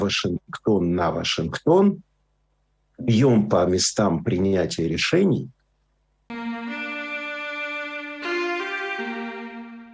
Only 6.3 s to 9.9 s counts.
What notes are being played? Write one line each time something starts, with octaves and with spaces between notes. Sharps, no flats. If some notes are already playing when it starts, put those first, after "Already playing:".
Already playing: A#3
D4
F4
G4
A#3